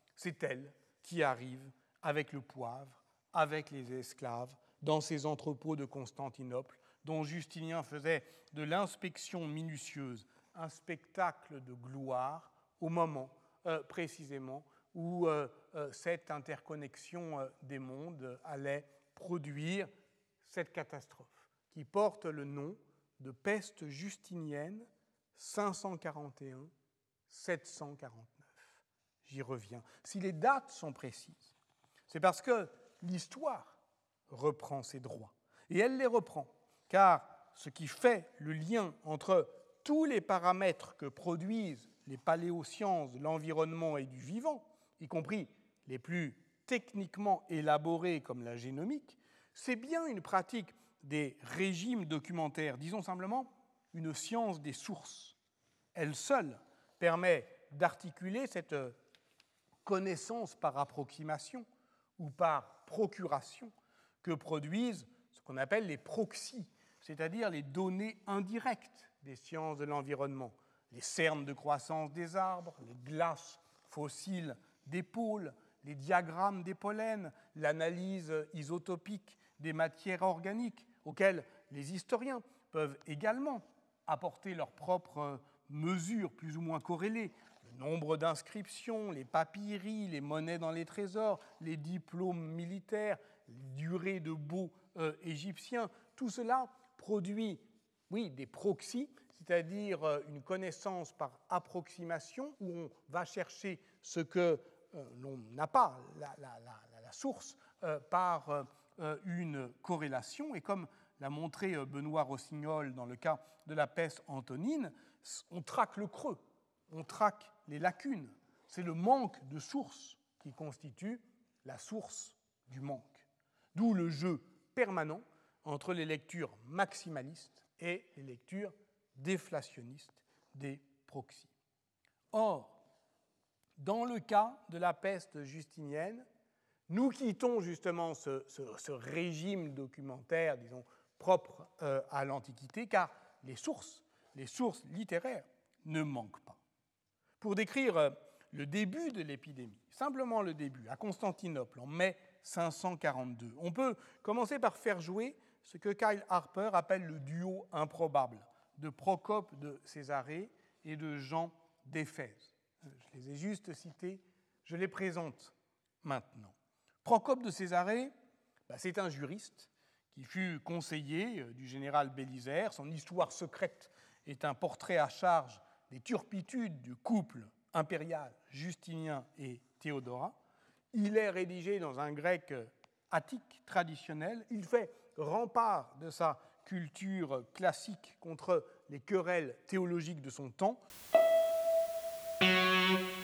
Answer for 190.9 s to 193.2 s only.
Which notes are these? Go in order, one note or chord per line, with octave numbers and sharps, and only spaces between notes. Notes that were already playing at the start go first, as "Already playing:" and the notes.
E5
F#3